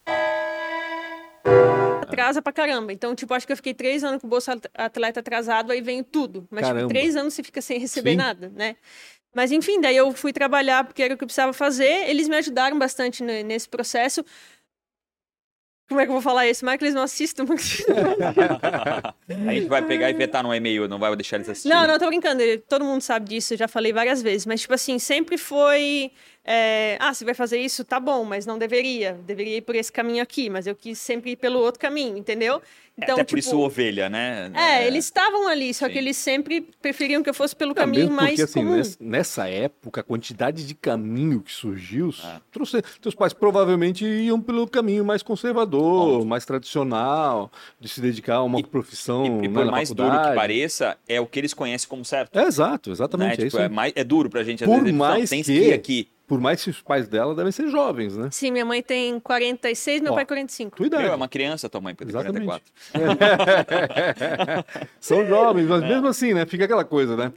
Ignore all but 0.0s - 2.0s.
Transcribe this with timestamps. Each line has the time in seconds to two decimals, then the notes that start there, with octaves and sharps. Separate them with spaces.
0.08 E4 D#5 F#5 A5
1.45 B2 D3 E3 G4 B4 F5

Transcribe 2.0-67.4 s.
atrasa pra caramba. Então, tipo, acho que eu fiquei três anos com o Bolsa Atleta atrasado, aí vem tudo. Mas, tipo, Caramba. três anos você fica sem receber Sim. nada, né? Mas, enfim, daí eu fui trabalhar porque era o que eu precisava fazer. Eles me ajudaram bastante ne- nesse processo. Como é que eu vou falar isso? Mais que eles não assistam. a gente vai pegar e vetar no e-mail, não vai deixar eles assistirem. Não, não, tô brincando. Todo mundo sabe disso, eu já falei várias vezes. Mas, tipo assim, sempre foi. É, ah, você vai fazer isso? Tá bom, mas não deveria. Deveria ir por esse caminho aqui, mas eu quis sempre ir pelo outro caminho, entendeu? Então, Até tipo, por isso ovelha, né? É, eles estavam ali, só Sim. que eles sempre preferiam que eu fosse pelo Não, caminho mesmo mais porque, assim, comum. nessa, época, a quantidade de caminho que surgiu, Ah. trouxe, teus pais provavelmente iam pelo caminho mais conservador, mais tradicional, de se dedicar a uma E- profissão E, e né, por na mais duro que faculdade. pareça, é o que eles conhecem como certo. É, exato, né? exatamente. é, Tipo, isso é, mais, é duro pra gente. Às Por vezes, não, mais que- que ir aqui. Por mais que os pais dela devem ser jovens, né? Sim, minha mãe tem 46, meu Ó, pai 45. Tua idade. Meu, é uma criança, tua mãe, tem Exatamente. 44. São jovens, mas mesmo assim, né? Fica aquela coisa, né?